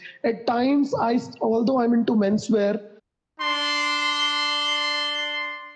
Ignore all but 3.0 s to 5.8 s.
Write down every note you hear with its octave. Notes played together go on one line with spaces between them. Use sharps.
D4 C6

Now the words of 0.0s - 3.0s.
At times, I, although I'm into menswear,